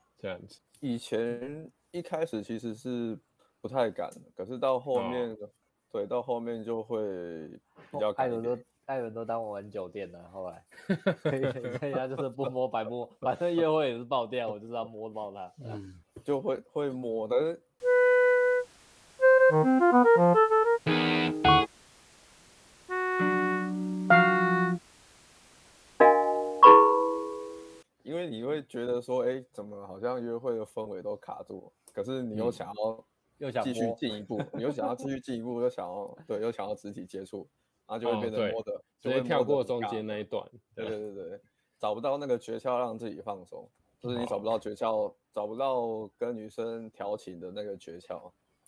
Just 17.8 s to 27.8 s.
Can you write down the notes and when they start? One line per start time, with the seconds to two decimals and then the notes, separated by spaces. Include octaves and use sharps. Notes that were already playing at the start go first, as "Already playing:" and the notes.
17.82 B4
19.22 C5
19.40 C5
19.51 D#3
19.64 C4
19.80 F4
19.93 B3
20.05 A#4
20.17 F3
20.35 A4
20.50 A4
20.65 A#4
20.87 E2 D#3 B3 G#4
21.45 D#2 A2 D3 G#4 F#5 C#6
22.90 F#4
23.19 F#3 D4
24.10 F3 F#4 F5
26.00 D4 F#4 A#4 D#5 F5 G#5
26.63 E4 G#4 B4 B5 C#6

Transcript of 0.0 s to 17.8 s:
这样子？以前一开始其实是不太敢，可是到后面，哦、对，到后面就会比较敢一点。艾伦都当我玩酒店了，后来可以可以，他就是不摸白摸，反正约会也是爆掉，我就是要摸爆他，嗯，就会会摸，但是